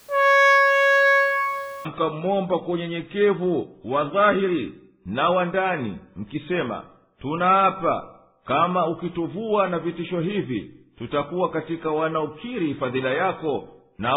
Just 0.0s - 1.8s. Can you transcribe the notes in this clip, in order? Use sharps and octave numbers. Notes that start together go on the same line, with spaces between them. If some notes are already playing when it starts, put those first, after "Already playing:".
C#5